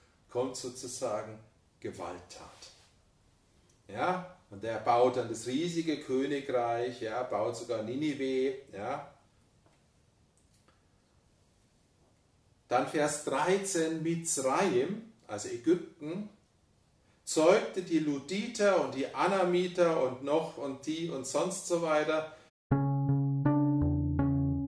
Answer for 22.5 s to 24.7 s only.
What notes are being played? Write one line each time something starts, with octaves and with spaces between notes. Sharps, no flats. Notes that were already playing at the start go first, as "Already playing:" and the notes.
C#3 C#4
C#3
C#3 D4
E2
C#3 C#4